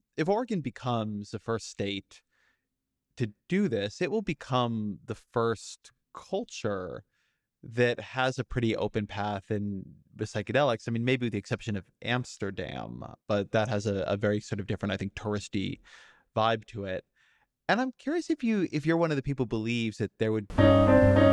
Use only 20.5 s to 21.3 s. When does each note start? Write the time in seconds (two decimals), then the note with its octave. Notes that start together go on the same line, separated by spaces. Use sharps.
20.58 G2 C#4 D#4
20.87 C4 D4
21.01 G2
21.16 C#4 D#4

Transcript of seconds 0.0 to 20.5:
if Oregon becomes the first state to do this, it will become the first culture that has a pretty open path in with psychedelics. I mean, maybe with the exception of Amsterdam, but that has a, a very sort of different, I think, touristy vibe to it. And I'm curious if you if you're one of the people believes that there would